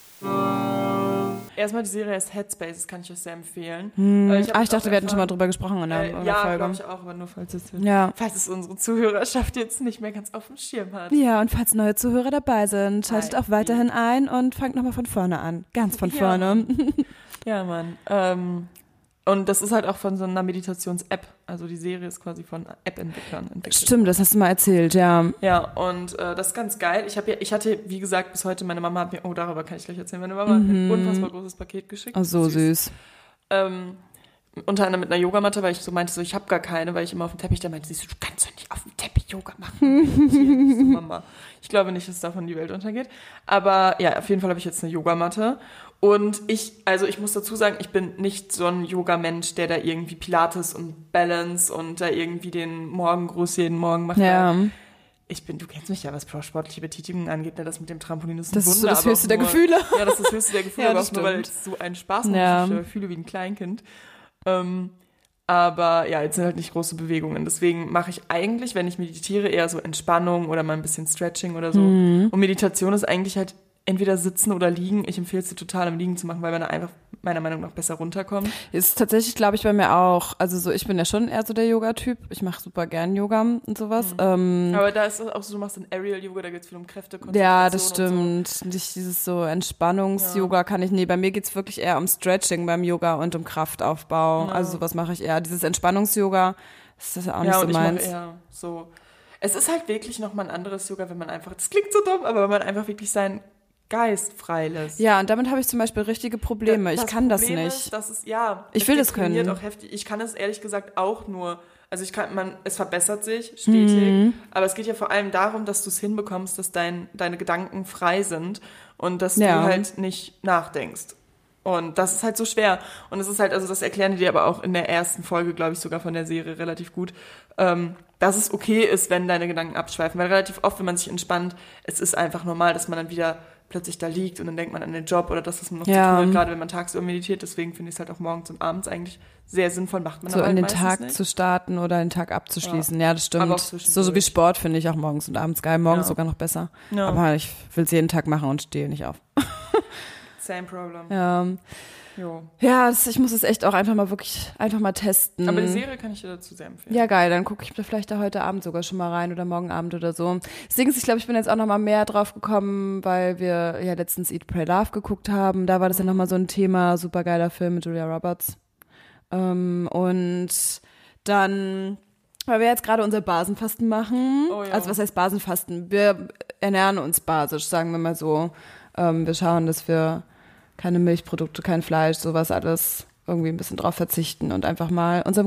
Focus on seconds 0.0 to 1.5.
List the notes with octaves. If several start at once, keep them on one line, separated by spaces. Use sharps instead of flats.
A#2 C#3 G3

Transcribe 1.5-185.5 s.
Erstmal die Serie heißt Headspace, das kann ich euch sehr empfehlen. Hm. Äh, hab ah, ich dachte, wir hätten schon mal drüber gesprochen in der, Äh, der ja, Folge. glaube ich auch, aber nur falls es, Ja. falls es unsere Zuhörerschaft jetzt nicht mehr ganz auf dem Schirm hat. Ja, und falls neue Zuhörer dabei sind, schaltet auch weiterhin ein und fangt nochmal von vorne an. Ganz von vorne. Ja, Mann. Ähm, und das ist halt auch von so einer Meditations-App. Also die Serie ist quasi von App-Entwicklern entwickelt. Stimmt, das hast du mal erzählt, ja. Ja, und äh, das ist ganz geil. Ich, hab ja, ich hatte, wie gesagt, bis heute, meine Mama hat mir, oh, darüber kann ich gleich erzählen, meine Mama hat mir ein unfassbar großes Paket geschickt. Oh, so süß. Ähm, unter anderem mit einer Yogamatte, weil ich so meinte, so ich habe gar keine, weil ich immer auf dem Teppich, da meinte sie so, du kannst doch nicht auf dem Teppich Yoga machen. So, Mama. Ich glaube nicht, dass davon die Welt untergeht. Aber ja, auf jeden Fall habe ich jetzt eine Yogamatte. Und ich, also ich muss dazu sagen, ich bin nicht so ein Yoga-Mensch, der da irgendwie Pilates und Balance und da irgendwie den Morgengruß jeden Morgen macht. Ja. Ich bin, du kennst mich ja, was sportliche Betätigung angeht, ne? das mit dem Trampolin ist ein Das ist so Wunder, das höchste auch der nur- Gefühle. Ja, das ist das höchste der Gefühle, Ja, aber auch nur, weil ich so einen Spaß mache, Ja. ich äh, fühle wie ein Kleinkind. Ähm, aber ja, jetzt sind halt nicht große Bewegungen. Deswegen mache ich eigentlich, wenn ich meditiere, eher so Entspannung oder mal ein bisschen Stretching oder so. Mhm. Und Meditation ist eigentlich halt entweder sitzen oder liegen. Ich empfehle es dir total im Liegen zu machen, weil man da einfach meiner Meinung nach besser runterkommt. Ist tatsächlich, glaube ich, bei mir auch. Also so, ich bin ja schon eher so der Yoga-Typ. Ich mache super gern Yoga und sowas. Ähm, Aber da ist es auch so, du machst ein Aerial Yoga, da geht es viel um Kräfte, ja, das stimmt. Nicht dieses so Entspannungs-Yoga kann ich, nee, bei mir geht's wirklich eher um Stretching beim Yoga und um Kraftaufbau. Ja. Also sowas mache ich eher. Dieses Entspannungs-Yoga, das ist ja auch So. nicht Ja, so meins. eher so. Es ist halt wirklich nochmal ein anderes Yoga, wenn man einfach, das klingt so dumm, aber wenn man einfach wirklich seinen Geist freilässt. Ja, und damit habe ich zum Beispiel richtige Probleme. ich kann das Problem nicht. Ist, das ist, ja, Ich will das können. auch heftig. Ich kann es ehrlich gesagt auch nur. Also ich kann, man, es verbessert sich stetig, Mhm. aber es geht ja vor allem darum, dass du es hinbekommst, dass dein, deine Gedanken frei sind und dass Ja. du halt nicht nachdenkst. Und das ist halt so schwer. Und es ist halt, also das erklären die dir aber auch in der ersten Folge, glaube ich, sogar von der Serie relativ gut, ähm, dass es okay ist, wenn deine Gedanken abschweifen. Weil relativ oft, wenn man sich entspannt, es ist einfach normal, dass man dann wieder plötzlich da liegt und dann denkt man an den Job oder das, was man noch Ja. zu tun hat, gerade wenn man tagsüber meditiert. Deswegen finde ich es halt auch morgens und abends eigentlich sehr sinnvoll, macht man so in halt den Tag nicht. zu starten oder den Tag abzuschließen. Ja, das Aber stimmt. So, so wie Sport finde ich auch morgens und abends geil. Morgens Ja. sogar noch besser. Ja. Aber ich will es jeden Tag machen und stehe nicht auf. Same problem. Ja, Jo. ja das, ich muss es echt auch einfach mal wirklich, einfach mal testen. Aber die Serie kann ich dir dazu sehr empfehlen. Ja, geil, dann gucke ich mir vielleicht da heute Abend sogar schon mal rein oder morgen Abend oder so. Deswegen, ich glaube, ich bin jetzt auch noch mal mehr drauf gekommen, weil wir ja letztens Eat, Pray, Love geguckt haben. Da war das ja noch mal so ein Thema, super geiler Film mit Julia Roberts. Ähm, und dann, weil wir jetzt gerade unser Basenfasten machen. Oh ja. Also was heißt Basenfasten? Wir ernähren uns basisch, sagen wir mal so. Ähm, wir schauen, dass wir keine Milchprodukte, kein Fleisch, sowas alles irgendwie ein bisschen drauf verzichten und einfach mal unserem